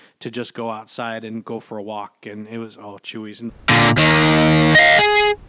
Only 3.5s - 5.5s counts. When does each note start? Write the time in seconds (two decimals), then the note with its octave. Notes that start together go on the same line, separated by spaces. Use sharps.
3.69 A#2 D3
3.97 D#2 D#3
4.75 D#5 F5
4.99 G#4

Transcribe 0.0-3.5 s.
to just go outside and go for a walk and it was oh chewy's and